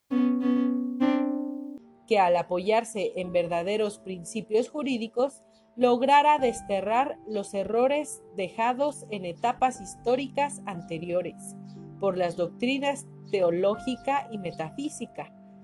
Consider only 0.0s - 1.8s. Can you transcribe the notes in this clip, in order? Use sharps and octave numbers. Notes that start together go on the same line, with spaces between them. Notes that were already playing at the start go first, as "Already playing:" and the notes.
B3 C#4
B3 C#4
C4 D4